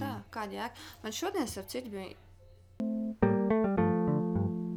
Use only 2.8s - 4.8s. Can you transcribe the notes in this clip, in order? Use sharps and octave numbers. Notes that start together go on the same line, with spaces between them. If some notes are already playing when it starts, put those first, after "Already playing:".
Already playing: A3 C4
A2 G3 A#3
A3
G3
G2 F3 A3
D3
G2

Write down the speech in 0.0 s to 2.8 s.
tā, kāda jēga. Man šodien ar citu bija